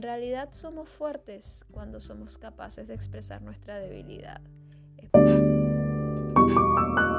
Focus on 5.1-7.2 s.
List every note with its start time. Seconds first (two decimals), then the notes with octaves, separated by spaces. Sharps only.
5.14 D2 D3 G3 B3 D5
6.36 E2 B2 G3 C#6
6.57 D6
6.77 E6
6.97 F#6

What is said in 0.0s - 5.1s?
realidad somos fuertes cuando somos capaces de expresar nuestra debilidad. Es